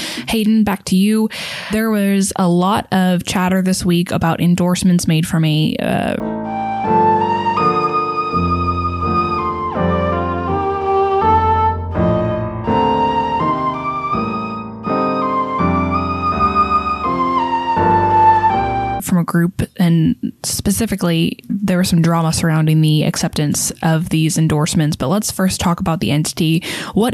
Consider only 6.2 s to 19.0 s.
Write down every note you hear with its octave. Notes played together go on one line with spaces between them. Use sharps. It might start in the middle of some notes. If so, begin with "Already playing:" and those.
Already playing: A1 A2 A3 D#4
G5
G2 D3 F3 A3 A5
A#5
D3 F3 A#3 D#6
D#6
F1 F2 C3 F3 A#3
D#2 D3 F3 A3 D#6
C6
F2 D3 G3 C4 D5
F4
D#2 D#3 A#3 G4
G4
F1 D#2 D#3 A#3 A4
A#1 A2 F3 D#5
D#2 D3 A3 C4 A#5
C3 D#3 A#3 D#4 G4 C6
D6
A1 A2 G3 A#3 D#6
D3 G3 C4 D#4 D#6
C6
F2 C3 G3 D4 D6
D#6
D2 C3 G3
C3 F3 C4 F4 A#4 C6
A#5
G1 G2 F3 A#3 A5
A5
C2 A#2 G3 G5